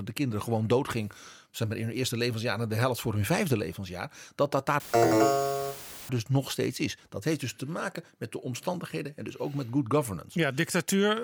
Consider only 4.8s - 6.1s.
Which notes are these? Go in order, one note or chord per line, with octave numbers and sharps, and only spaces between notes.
A#2
E2
A2
C#3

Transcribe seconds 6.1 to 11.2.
dus nog steeds is. Dat heeft dus te maken met de omstandigheden en dus ook met good governance. Ja, dictatuur.